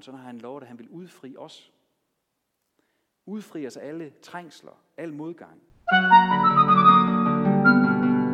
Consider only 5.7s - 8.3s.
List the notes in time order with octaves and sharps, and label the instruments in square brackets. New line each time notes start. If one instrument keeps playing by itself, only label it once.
[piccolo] F5
[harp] F#3 [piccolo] F#5
[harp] A#3 [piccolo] A#5
[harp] D3 [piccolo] B5
[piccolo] E6
[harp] D3
[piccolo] D#6
[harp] F#3 [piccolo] D#6
[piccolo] D6
[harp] A#3 [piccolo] D#6
[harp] D3
D3
G3
[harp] B3 [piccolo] F6
[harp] B2
B2